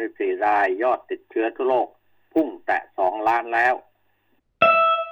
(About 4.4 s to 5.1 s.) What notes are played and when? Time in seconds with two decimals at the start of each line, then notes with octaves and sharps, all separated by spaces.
4.62 E5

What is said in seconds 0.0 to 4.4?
34 ราย ยอดติดเชื้อทั่วโลก พุ่งแตะ 2 ล้านแล้ว